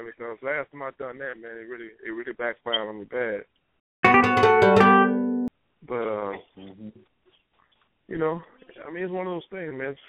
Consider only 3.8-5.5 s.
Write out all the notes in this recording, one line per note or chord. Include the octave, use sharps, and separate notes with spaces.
B3 F#4
G4
B3 F#4
B3
A3
G3
A3
B3 G4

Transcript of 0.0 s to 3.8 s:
Because last time I done that, man, it really it really backfired on me bad.